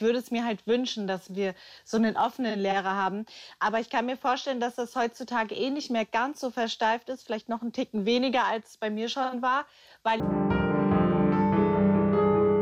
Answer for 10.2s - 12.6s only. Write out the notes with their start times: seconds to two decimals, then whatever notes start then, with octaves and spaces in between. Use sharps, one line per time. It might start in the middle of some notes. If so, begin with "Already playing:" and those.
Already playing: F2 D3 G3
10.30 D3 G3
10.50 F2 A#4
10.70 D3 G3
10.91 F2
11.11 D3 G3
11.32 G2 A4
11.52 E3 G#3
11.73 G2
11.93 E3 G#3
12.13 G2 G#4
12.34 E3 G#3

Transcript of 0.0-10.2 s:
würde es mir halt wünschen, dass wir so einen offenen Lehrer haben. Aber ich kann mir vorstellen, dass das heutzutage eh nicht mehr ganz so versteift ist, vielleicht noch einen Ticken weniger, als es bei mir schon war, weil